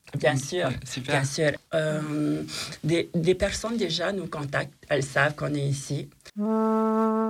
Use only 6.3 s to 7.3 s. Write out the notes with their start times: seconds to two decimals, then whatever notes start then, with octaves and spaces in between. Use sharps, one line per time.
6.36 G#3
6.45 A3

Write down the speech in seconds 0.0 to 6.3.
Bien sûr, Ouais, super. bien sûr. Euh, des, des personnes déjà nous contactent, elles savent qu'on est ici.